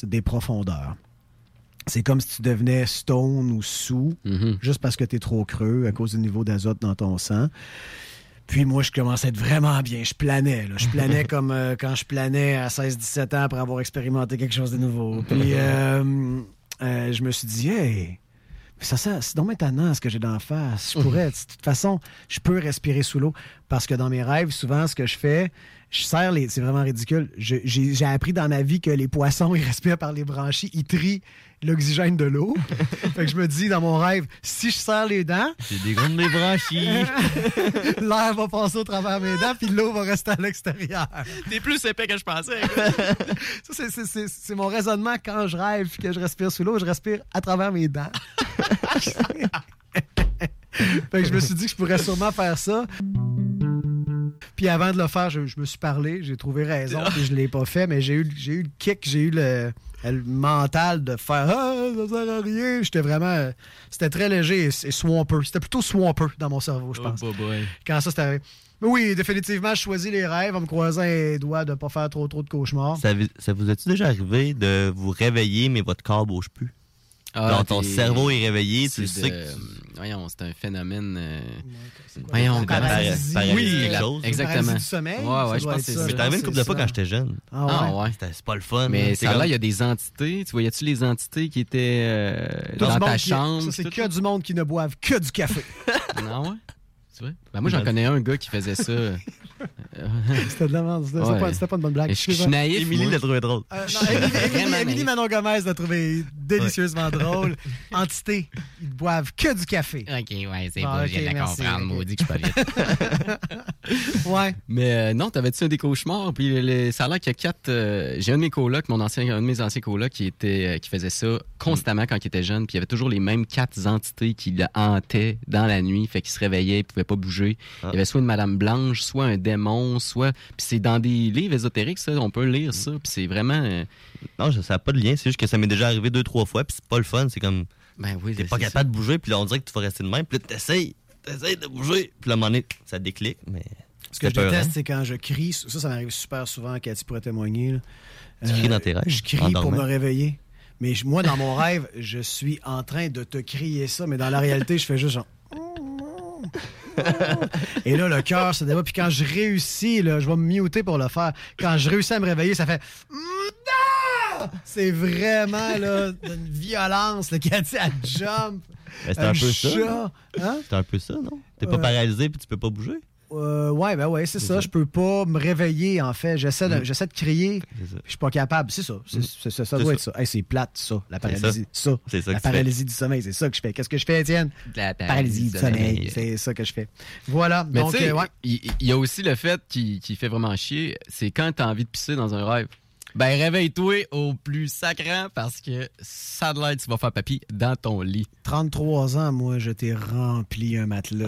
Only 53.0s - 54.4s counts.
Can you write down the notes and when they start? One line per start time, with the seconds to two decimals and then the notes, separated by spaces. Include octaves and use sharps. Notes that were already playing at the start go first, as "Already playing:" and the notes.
Already playing: G3
53.15 B2
53.37 G3
53.61 D3
53.84 D3
54.07 D3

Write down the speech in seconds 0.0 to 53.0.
des profondeurs. C'est comme si tu devenais stone ou sous, juste parce que tu es trop creux à cause du niveau d'azote dans ton sang. Puis moi, je commençais à être vraiment bien. Je planais. Là. Je planais comme euh, quand je planais à 16-17 ans après avoir expérimenté quelque chose de nouveau. Puis euh, euh, je me suis dit, hey, mais ça, ça c'est donc étonnant ce que j'ai d'en face. Je pourrais, de toute façon, je peux respirer sous l'eau. Parce que dans mes rêves, souvent, ce que je fais, je serre les. C'est vraiment ridicule. J'ai j'ai appris dans ma vie que les poissons, ils respirent par les branchies, ils trient l'oxygène de l'eau. fait que je me dis dans mon rêve, si je serre les dents, J'ai des grandes les branchies. l'air va passer au travers mes dents, puis l'eau va rester à l'extérieur. T'es plus épais que je pensais. Ça, c'est- c'est- c'est c'est mon raisonnement quand je rêve puis que je respire sous l'eau, je respire à travers mes dents. Fait que je me suis dit que je pourrais sûrement faire ça.